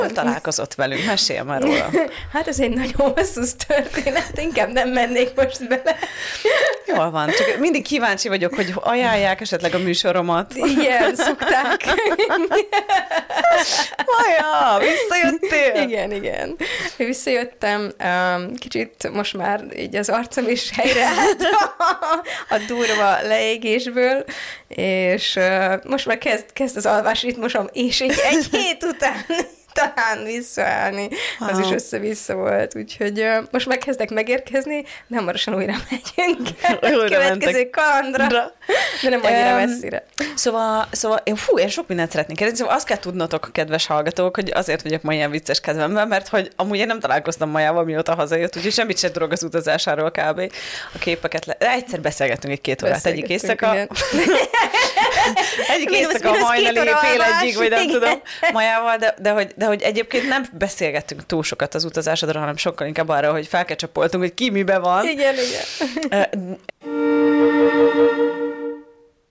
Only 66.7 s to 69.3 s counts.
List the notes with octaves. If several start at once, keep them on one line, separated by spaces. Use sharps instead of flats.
D4 A#4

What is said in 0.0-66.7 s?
hol találkozott velünk? Mesél már róla. Hát ez egy nagyon hosszú történet, inkább nem mennék most bele. Jól van, csak mindig kíváncsi vagyok, hogy ajánlják esetleg a műsoromat. Igen, szokták. Maja, visszajöttél? Igen, igen. Visszajöttem, um, kicsit most már így az arcom is helyreállt a, durva leégésből, és uh, most már kezd, kezd az alvás ritmusom, és így egy hét után talán visszaállni, az is össze-vissza volt, úgyhogy uh, most már kezdek megérkezni, nem hamarosan újra megyünk Újra következő mentek. kalandra, Ra. de nem annyira Em, messzire. Szóval, szóval én, fú, én sok mindent szeretnék kérdezni, szóval azt kell tudnotok, kedves hallgatók, hogy azért vagyok ma ilyen vicces kedvemben, mert hogy amúgy én nem találkoztam Majával, mióta hazajött, úgyhogy semmit sem tudok az utazásáról kb. A képeket le... Egyszer beszélgettünk egy két órát, egyik éjszaka. Egyik Minusz- éjszaka minusz hajnali fél egyig, vagy nem igen. tudom, Majával, de, de, hogy, de hogy egyébként nem beszélgettünk túl sokat az utazásodról, hanem sokkal inkább arra, hogy felkecsapoltunk, hogy ki mibe van. Igen, igen.